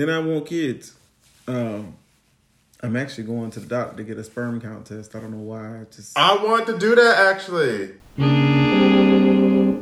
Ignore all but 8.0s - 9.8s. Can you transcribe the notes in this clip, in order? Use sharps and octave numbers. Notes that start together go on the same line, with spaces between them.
C#3 A#3 D4 G#4
G3 C4